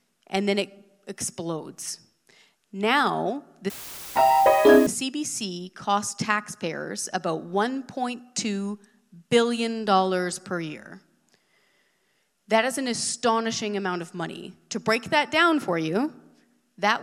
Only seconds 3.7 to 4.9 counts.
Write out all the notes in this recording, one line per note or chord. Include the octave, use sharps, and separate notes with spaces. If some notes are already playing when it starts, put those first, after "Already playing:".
E5 G5 A#5 B5
C#5 D#5 B5
C4 D4 E4 G#4 D#5 E5 G#6